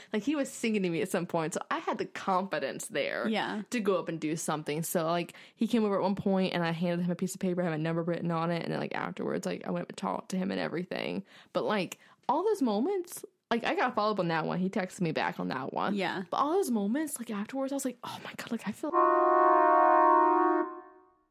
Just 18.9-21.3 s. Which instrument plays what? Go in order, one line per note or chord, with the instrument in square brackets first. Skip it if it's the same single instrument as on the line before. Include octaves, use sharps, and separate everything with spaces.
[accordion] D#4 F4 F#4